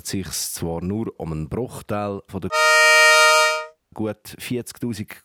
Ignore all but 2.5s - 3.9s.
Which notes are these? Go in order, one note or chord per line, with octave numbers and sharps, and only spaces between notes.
A#4 D#5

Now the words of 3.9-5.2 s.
gut 40.000